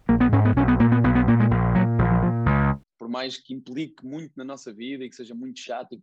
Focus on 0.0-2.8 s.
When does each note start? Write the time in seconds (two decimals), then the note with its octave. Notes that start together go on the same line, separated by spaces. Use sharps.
0.09 A#1 A#3
0.20 B3
0.32 G#2 C#4
0.45 B3
0.56 B1 C#4
0.68 B3
0.79 A#2 A#3
0.92 B3
1.04 B1 B3
1.15 B3
1.28 A#2 A#3
1.40 G#3
1.51 A#1
1.74 A#2 F#3
1.98 A#1 F3
2.11 F3
2.23 A#2 F3
2.46 C#2